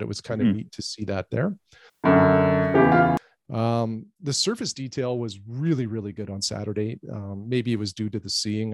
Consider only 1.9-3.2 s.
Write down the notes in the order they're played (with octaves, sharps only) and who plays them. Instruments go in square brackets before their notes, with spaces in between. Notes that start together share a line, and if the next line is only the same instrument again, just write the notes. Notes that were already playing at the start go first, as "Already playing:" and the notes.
[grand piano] F#2 D3
E2 C#3 E3 G4
F4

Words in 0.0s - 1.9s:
it was kind of mm. neat to see that there.